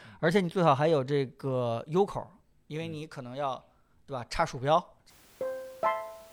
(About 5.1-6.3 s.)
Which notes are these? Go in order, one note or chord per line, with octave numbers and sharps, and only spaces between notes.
C5
E5 A5 C6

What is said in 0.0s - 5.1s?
而且你最好还有这个 U 口，因为你可能要对吧插鼠标